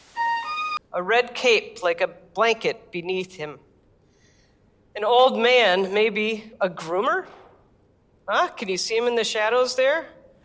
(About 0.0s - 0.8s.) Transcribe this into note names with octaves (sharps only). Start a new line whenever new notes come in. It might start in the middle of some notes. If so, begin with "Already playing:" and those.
A#5
D#6